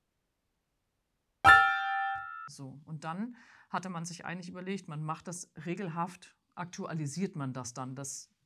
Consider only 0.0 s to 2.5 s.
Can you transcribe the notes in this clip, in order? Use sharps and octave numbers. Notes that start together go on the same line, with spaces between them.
G5 E6 F6 A6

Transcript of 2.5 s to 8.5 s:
So. Und dann hatte man sich eigentlich überlegt, man macht das regelhaft, aktualisiert man das dann, dass